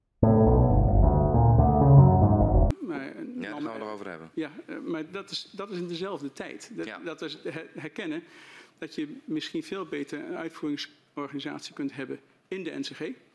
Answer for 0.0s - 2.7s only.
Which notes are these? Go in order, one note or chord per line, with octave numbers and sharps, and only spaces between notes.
A2
B1
G1
G1
D2
A#2
D2
C#3
F#2
G#2
G#1
E1